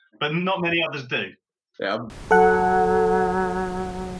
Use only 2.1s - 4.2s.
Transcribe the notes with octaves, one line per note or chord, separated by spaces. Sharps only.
F#3 A4 F#5